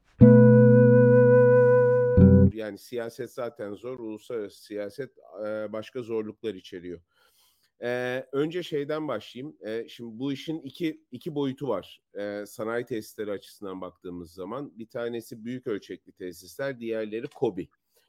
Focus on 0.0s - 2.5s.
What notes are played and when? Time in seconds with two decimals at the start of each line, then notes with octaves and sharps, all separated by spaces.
0.21 B2 A3 B3 B4
2.17 F#2 C3 G3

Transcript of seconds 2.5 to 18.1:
Yani siyaset zaten zor. Uluslararası siyaset başka zorluklar içeriyor. Ee, önce şeyden başlayayım. Ee, şimdi bu işin iki iki boyutu var. Ee, sanayi tesisleri açısından baktığımız zaman bir tanesi büyük ölçekli tesisler, diğerleri KOBİ.